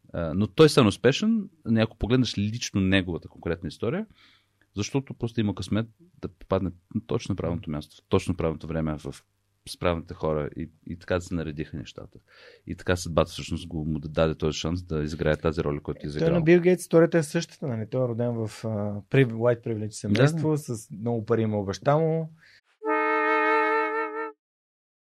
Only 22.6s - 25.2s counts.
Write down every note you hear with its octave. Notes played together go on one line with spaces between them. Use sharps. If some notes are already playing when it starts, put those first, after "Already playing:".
D#4 A4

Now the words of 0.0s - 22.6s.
А, но той стана успешен, ако погледнеш лично неговата конкретна история, защото просто има късмет да попадне точно на правилното място, в точно правилното време, в с правилните хора и, и така се наредиха нещата. И така съдбата всъщност го му даде този шанс да изиграе тази роля, която е изиграл. Той на Бил Гейтс историята е същата, нали? Той е роден в uh, white privilege семейство, да. с много пари има баща му,